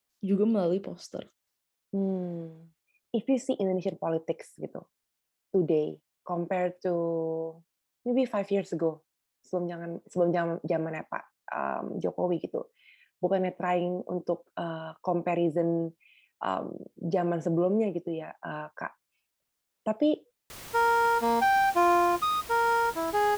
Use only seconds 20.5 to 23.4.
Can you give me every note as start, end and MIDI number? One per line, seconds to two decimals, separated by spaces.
20.74 21.18 70
21.22 21.39 58
21.41 21.69 79
21.76 22.15 65
22.22 22.40 87
22.49 22.89 70
22.95 23.10 64
23.13 23.35 68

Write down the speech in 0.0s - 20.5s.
juga melalui poster. Hmm. If you see Indonesian politics gitu today compared to maybe five years ago sebelum jangan sebelum zaman zamannya Pak um, Jokowi gitu, bukannya trying untuk uh, comparison um, zaman sebelumnya gitu ya uh, Kak. Tapi